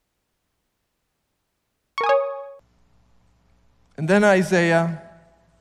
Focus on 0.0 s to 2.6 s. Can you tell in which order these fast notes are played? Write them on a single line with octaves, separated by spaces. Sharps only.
C#6 A#4 G#5 D#6 C#5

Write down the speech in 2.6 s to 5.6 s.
and then Isaiah